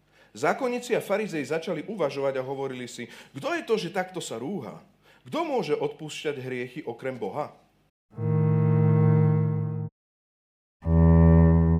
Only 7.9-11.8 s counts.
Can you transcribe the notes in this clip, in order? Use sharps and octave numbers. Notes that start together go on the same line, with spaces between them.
A2 D#3
E2